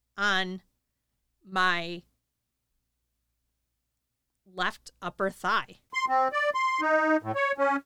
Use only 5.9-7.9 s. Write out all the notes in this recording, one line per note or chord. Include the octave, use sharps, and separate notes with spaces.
C6
C4
D5
C6
D#4
A2
C#5
C#4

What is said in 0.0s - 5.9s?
on my left upper thigh.